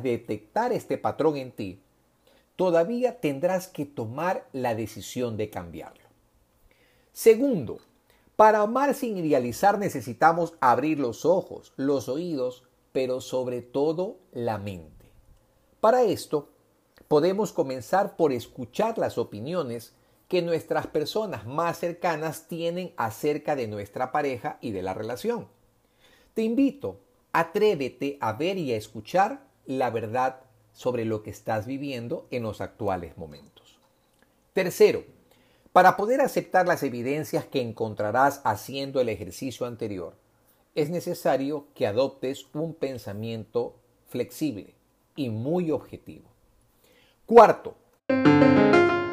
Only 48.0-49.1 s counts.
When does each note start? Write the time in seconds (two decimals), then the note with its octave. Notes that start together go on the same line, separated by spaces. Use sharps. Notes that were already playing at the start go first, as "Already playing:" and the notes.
48.09 C4
48.25 D3
48.41 C4
48.56 G#3
48.73 F4
48.89 F4